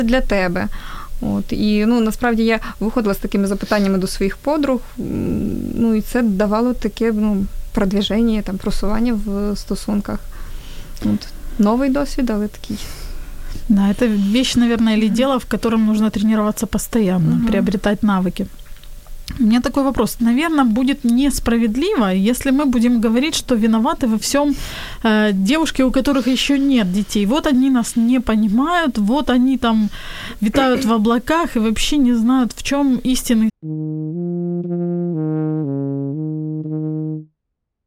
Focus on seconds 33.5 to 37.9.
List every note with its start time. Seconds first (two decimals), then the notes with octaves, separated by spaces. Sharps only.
33.63 D#3
34.14 F3
34.64 F3
35.14 D#3
35.64 C#3
36.14 D#3
36.64 D#3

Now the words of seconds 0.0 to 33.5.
для тебе? От і ну насправді я виходила з такими запитаннями до своїх подруг. Ну і це давало таке ну, продвіження, там просування в стосунках. Вот. Новый досвид, але такий. Да, это вещь, наверное, или дело, в котором нужно тренироваться постоянно, угу. приобретать навыки. У меня такой вопрос. Наверное, будет несправедливо, если мы будем говорить, что виноваты во всем э, девушки, у которых еще нет детей. Вот они нас не понимают, вот они там витают в облаках и вообще не знают, в чем истинный